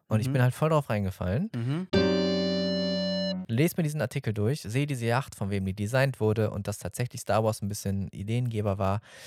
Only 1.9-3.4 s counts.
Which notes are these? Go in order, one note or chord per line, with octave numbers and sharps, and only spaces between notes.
F#2 F#3 C4 D#4 G4 D5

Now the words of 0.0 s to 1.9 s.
Und ich Mhm. bin halt voll drauf reingefallen Mhm.